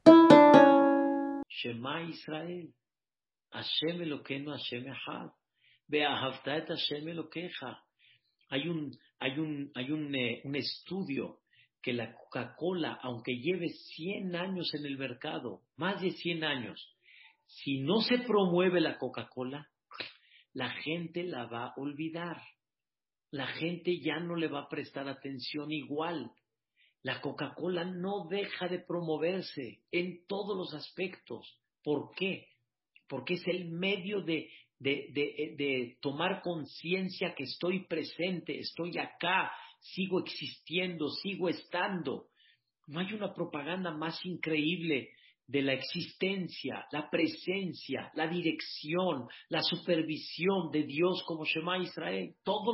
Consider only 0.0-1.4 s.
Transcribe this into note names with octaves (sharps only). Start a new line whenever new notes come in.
E4
D4
C#4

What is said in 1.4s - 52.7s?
Shema Israel. Hashem Elokeinu Hashem Echad. Hay un, hay un, hay un, eh, un estudio que la Coca-Cola, aunque lleve 100 años en el mercado, más de 100 años, si no se promueve la Coca-Cola, la gente la va a olvidar. La gente ya no le va a prestar atención igual. La Coca-Cola no deja de promoverse en todos los aspectos. ¿Por qué? Porque es el medio de, de, de, de tomar conciencia que estoy presente, estoy acá, sigo existiendo, sigo estando. No hay una propaganda más increíble de la existencia, la presencia, la dirección, la supervisión de Dios como Shema Israel todos